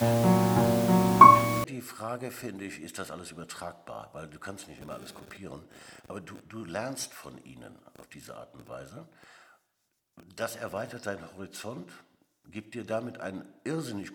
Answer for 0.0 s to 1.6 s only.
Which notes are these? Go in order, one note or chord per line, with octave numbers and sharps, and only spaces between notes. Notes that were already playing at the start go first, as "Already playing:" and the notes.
Already playing: A#2
F#3
A#2
F#3
A#2 C#6